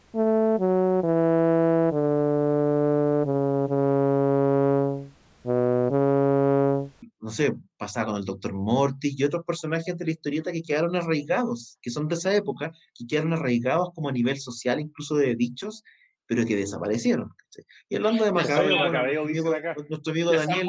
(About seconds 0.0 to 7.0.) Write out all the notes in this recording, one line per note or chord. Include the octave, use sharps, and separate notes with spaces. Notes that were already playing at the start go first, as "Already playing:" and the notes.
A3
F#3
E3
D3
C#3
C#3
B2
C#3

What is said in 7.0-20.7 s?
no sé, pasa con el Doctor Mortis y otros personajes de la historieta que quedaron arraigados, que son de esa época, que quedaron arraigados como a nivel social, incluso de dichos, pero que desaparecieron. ¿sí? Y hablando de Macabeo, Macabeo bueno, nuestro, amigo, nuestro amigo Daniel.